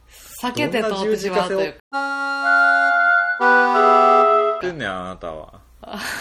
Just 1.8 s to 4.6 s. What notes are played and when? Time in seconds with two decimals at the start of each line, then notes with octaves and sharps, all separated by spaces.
1.93 C#4 F6
2.44 F5 F#6
3.40 B3 G4 B4 F#6
3.75 G#4 E5